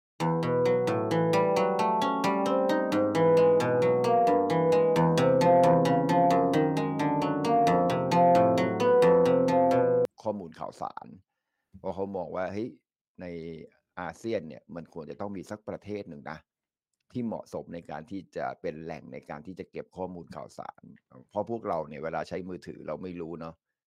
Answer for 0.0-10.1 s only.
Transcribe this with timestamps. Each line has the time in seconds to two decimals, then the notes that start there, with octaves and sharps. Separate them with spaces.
0.20 E2
0.43 B2
0.65 F#3
0.87 A2
1.11 E3
1.33 G3
1.56 F#3
1.79 A3
2.02 C#4
2.24 G3
2.46 C4
2.69 D#4
2.92 G#2
3.15 E3
3.37 G#3
3.60 B2
3.82 F#3
4.04 A#3
4.27 G2
4.50 E3
4.72 G#3
4.96 E2
5.17 C3
5.41 F3
5.63 E2
5.85 C#3
6.09 F3
6.30 F#2
6.53 D#3
6.77 G#3
6.99 D3
7.22 F#3
7.44 A#3
7.67 F2
7.90 C3
8.11 F3
8.35 A2
8.58 F#3
8.80 B3
9.02 F2
9.25 C3
9.48 F3
9.71 B2